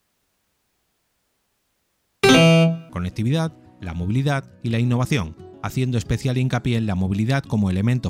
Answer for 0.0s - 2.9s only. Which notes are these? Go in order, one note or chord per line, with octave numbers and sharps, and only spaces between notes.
G4
C4
E3